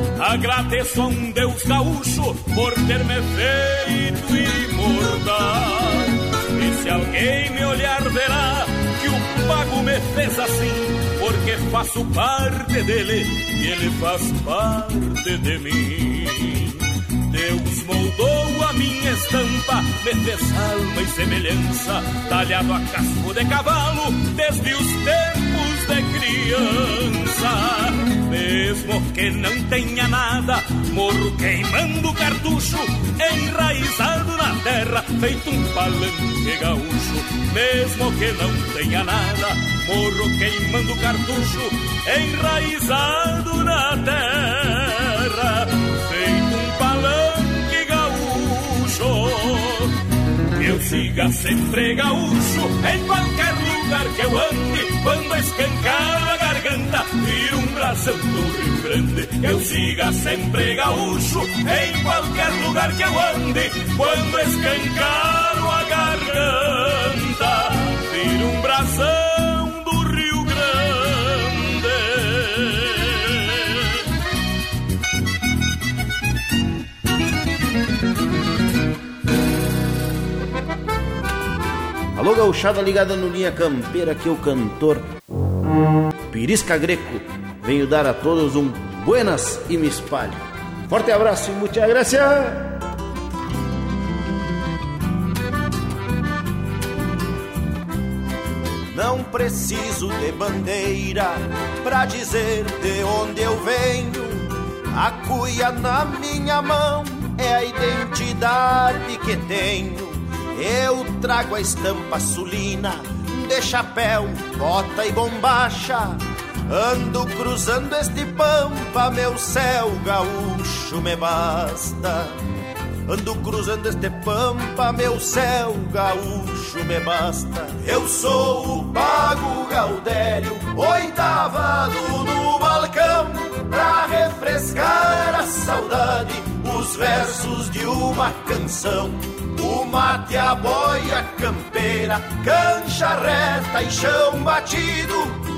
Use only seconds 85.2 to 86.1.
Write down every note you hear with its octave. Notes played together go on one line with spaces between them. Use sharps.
F#1
D#3